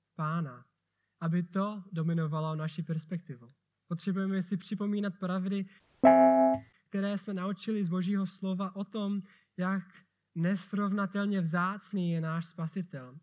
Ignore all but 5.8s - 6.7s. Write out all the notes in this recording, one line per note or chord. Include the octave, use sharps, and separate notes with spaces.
C4 E5 G#5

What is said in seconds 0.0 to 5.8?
pána, aby to dominovalo naši perspektivu. Potřebujeme si připomínat pravdy,